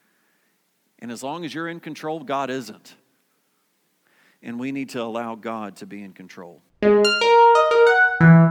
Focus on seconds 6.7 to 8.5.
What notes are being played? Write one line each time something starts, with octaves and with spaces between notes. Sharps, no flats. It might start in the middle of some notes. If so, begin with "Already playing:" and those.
G#3
F6
A#4
D#5
A#4
F#5
E3